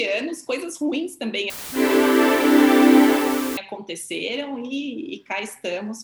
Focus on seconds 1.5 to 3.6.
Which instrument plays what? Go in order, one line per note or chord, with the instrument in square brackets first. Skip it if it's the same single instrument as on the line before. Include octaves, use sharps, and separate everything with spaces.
[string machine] C4 D4 E4 G4 A4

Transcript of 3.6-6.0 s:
aconteceram e, e cá estamos